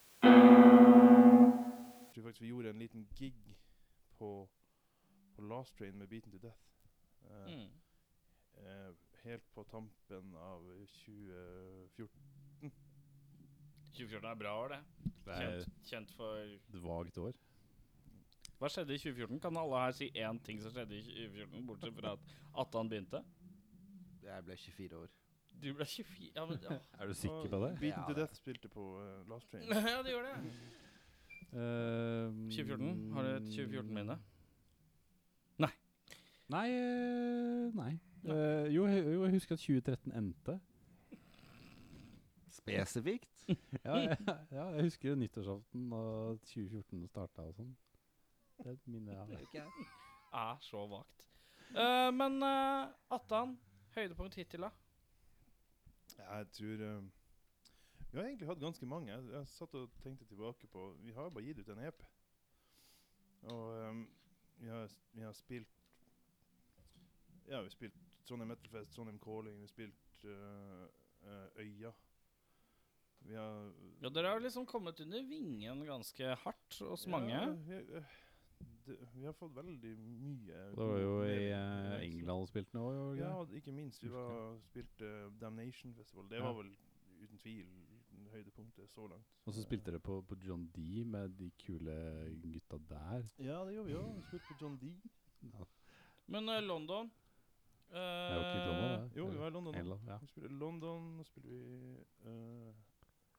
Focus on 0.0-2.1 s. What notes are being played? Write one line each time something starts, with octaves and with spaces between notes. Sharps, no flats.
A#2 B3